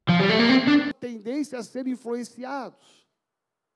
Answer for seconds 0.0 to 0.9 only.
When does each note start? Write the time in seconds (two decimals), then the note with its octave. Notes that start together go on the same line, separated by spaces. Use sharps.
0.09 F3
0.20 G3
0.30 A3
0.40 A#3
0.50 C4
0.68 D4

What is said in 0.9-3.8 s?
tendência a ser influenciados.